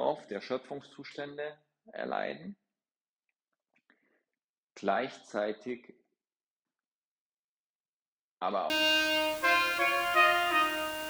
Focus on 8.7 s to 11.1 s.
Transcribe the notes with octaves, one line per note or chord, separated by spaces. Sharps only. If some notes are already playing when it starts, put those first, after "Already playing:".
Already playing: D#4
F4 C5
F4 C#5
F4 D#5
D#4 D#5